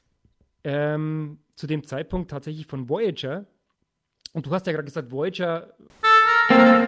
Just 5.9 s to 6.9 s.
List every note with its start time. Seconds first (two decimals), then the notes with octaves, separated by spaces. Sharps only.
6.04 A4
6.26 A#4
6.50 A#3 C4 A4
6.58 A#4
6.65 A4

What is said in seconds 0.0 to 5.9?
ähm, zu dem Zeitpunkt tatsächlich von Voyager, und du hast ja gerade gesagt, Voyager